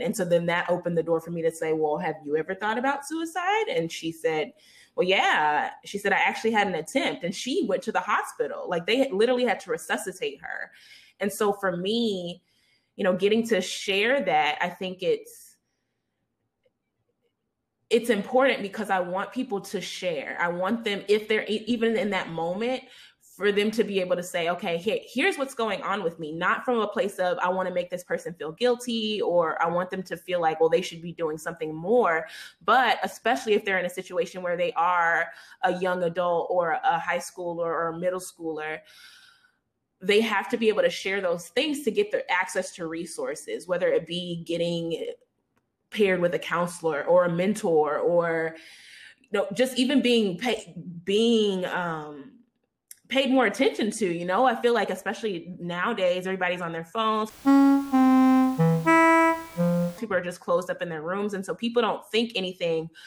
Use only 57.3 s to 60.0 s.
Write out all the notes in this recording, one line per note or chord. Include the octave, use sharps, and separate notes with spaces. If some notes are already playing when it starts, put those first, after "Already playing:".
C#4
C4
E3
E4
F3